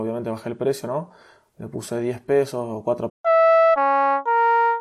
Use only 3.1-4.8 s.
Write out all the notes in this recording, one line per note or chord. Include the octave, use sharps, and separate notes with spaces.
E5
C#4
A#4